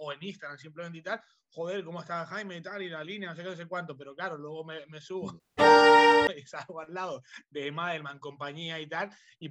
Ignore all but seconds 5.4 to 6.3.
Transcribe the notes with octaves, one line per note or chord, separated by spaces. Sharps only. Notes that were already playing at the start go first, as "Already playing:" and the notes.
D4 A#4 G5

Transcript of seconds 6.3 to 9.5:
y salgo al lado de Madelman, compañía y tal, y